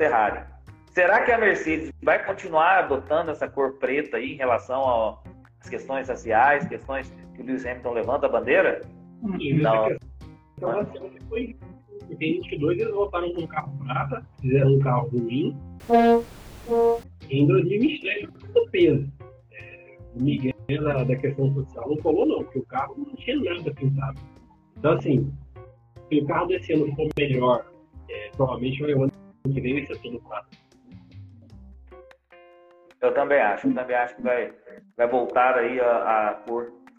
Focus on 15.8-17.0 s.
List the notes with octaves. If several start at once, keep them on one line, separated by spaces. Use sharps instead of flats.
A#3
A#3